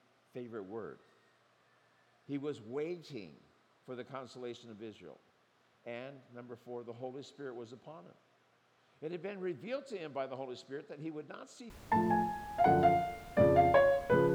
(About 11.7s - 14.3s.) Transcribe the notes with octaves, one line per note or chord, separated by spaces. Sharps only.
A2 F3 A5
G#5
F5
F#2 D3 F3 F#5
F5
F2 C#3 F3 D5
F5
C#5
C#3 F3 B4